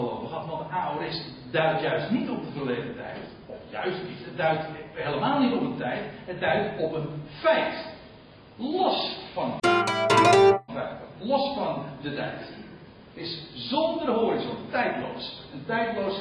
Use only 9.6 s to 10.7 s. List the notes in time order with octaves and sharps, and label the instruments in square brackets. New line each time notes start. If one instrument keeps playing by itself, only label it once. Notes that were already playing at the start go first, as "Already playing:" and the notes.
[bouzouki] A2 G3 F4
E4
A2 G3 F4
E4
F4
G4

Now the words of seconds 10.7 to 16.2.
feit. Los van de tijd. Is zonder horizon. Tijdloos. Een tijdloos